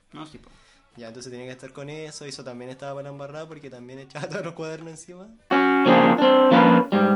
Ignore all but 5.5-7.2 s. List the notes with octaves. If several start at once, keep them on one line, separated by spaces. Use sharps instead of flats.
C#4 F#4
C#3 F3 A#3 C4 D4 G#4
C4 D4
F3 A#3 C#4 D4 F4 B4
G#2 G3